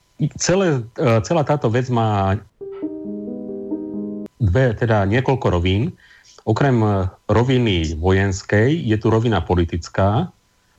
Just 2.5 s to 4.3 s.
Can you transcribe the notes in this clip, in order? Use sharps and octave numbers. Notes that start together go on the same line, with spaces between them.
G4
D#4
G#3
B3
G4
D#4
G#3